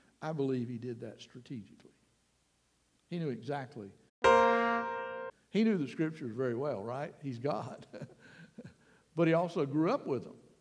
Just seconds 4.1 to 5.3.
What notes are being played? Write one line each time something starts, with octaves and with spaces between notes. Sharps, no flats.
A#3 A#4 C5